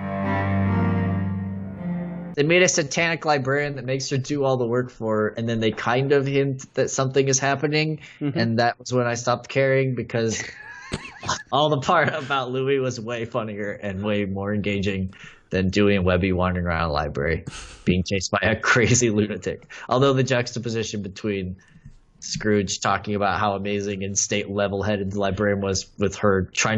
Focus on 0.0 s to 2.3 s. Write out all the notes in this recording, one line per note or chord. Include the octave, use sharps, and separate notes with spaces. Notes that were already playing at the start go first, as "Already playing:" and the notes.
Already playing: G2 D3
G3 C4
F3 A#3
D2 C3
F3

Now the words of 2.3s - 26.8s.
They meet a satanic librarian that makes her do all the work for her, and then they kind of hint that something is happening, mm-hmm. and that was when I stopped caring because all the part about Louis was way funnier and way more engaging than Dewey and Webby wandering around a library, being chased by a crazy lunatic. Although the juxtaposition between Scrooge talking about how amazing and state level headed the librarian was with her trying